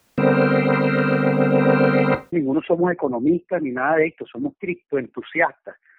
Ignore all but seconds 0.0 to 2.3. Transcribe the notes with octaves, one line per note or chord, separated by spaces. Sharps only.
D3 G3 B3 C4 A#4 C5